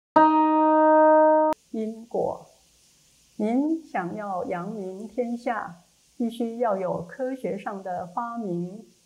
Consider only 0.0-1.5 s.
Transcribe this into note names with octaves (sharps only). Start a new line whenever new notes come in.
D#4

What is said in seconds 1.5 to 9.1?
因果。您想要扬名天下，必须要有科学上的发明，